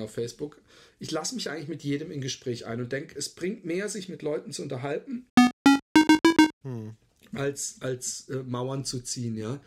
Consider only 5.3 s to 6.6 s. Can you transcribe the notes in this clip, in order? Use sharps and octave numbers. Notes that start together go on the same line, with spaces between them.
B3
C#4
D#4
D#4
E4
D#4